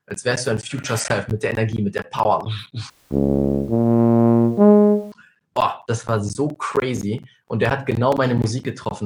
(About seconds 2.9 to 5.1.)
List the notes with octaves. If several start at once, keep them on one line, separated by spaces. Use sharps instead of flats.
C#2
A#2
G#3